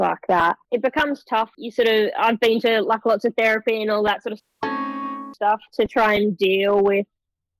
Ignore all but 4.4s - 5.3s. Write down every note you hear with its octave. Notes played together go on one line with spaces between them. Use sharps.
A3 C4 C#4 D#4 A4 C#6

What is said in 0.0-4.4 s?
like that. It becomes tough. You sort of, I've been to like lots of therapy and all that sort of